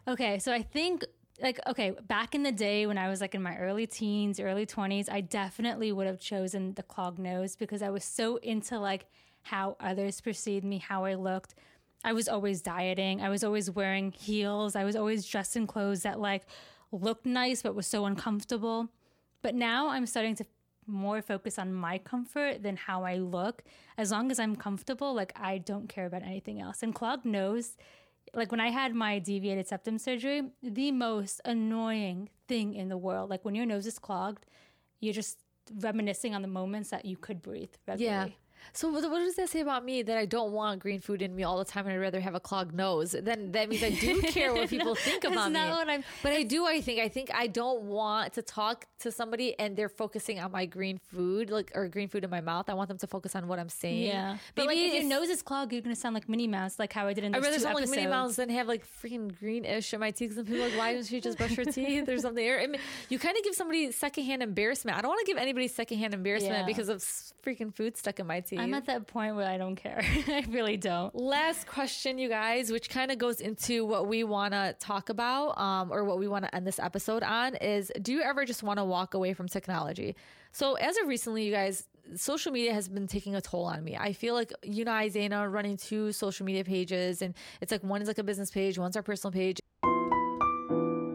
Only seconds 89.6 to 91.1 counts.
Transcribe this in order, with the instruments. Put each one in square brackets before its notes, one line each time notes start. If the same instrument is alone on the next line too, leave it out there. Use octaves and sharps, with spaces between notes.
[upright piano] F3 B3 E4 [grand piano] C6
[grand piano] B5
D6
[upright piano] E3 B3 D4 F4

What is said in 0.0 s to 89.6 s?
Okay, so I think like okay, back in the day when I was like in my early teens, early 20s, I definitely would have chosen the clogged nose because I was so into like how others perceived me, how I looked. I was always dieting. I was always wearing heels. I was always dressed in clothes that like looked nice but was so uncomfortable. But now I'm starting to more focus on my comfort than how I look. As long as I'm comfortable, like I don't care about anything else. And clogged nose, like when I had my deviated septum surgery, the most annoying thing in the world. Like when your nose is clogged, you're just reminiscing on the moments that you could breathe regularly. Yeah. So what does that say about me that I don't want green food in me all the time and I'd rather have a clogged nose? Then that means I do care what people think That's about not me. but I do. I think I think I don't want to talk to somebody and they're focusing on my green food, like or green food in my mouth. I want them to focus on what I'm saying. Yeah. But like Maybe if your nose is clogged, you're gonna sound like Minnie Mouse, like how I did in I'd those rather sound like episodes. Minnie Mouse than have like freaking greenish in my teeth. And people are like, why didn't she just brush her teeth or something? Or, I mean, you kind of give somebody secondhand embarrassment. I don't want to give anybody secondhand embarrassment Yeah. because of freaking food stuck in my teeth. I'm at that point where I don't care. I really don't. Last question, you guys, which kind of goes into what we want to talk about um, or what we want to end this episode on is do you ever just want to walk away from technology? So, as of recently, you guys, social media has been taking a toll on me. I feel like you and I, are running two social media pages, and it's like one is like a business page, one's our personal page.